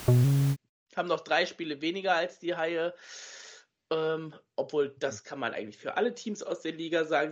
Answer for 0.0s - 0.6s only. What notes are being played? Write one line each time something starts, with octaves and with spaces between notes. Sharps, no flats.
B2
C#3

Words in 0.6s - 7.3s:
Haben noch drei Spiele weniger als die Haie. Ähm, obwohl, das kann man eigentlich für alle Teams aus der Liga sagen.